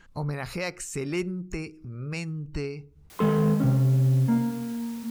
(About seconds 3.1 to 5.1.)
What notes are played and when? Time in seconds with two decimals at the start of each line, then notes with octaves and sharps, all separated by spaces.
3.19 D#3 G#3 A4 C6
3.60 C3 C#4
4.28 A#3